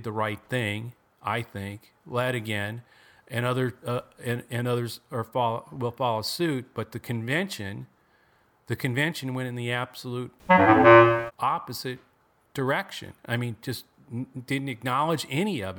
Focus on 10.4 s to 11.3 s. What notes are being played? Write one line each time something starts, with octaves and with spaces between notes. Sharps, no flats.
F#3
G2
A2
F2
A#2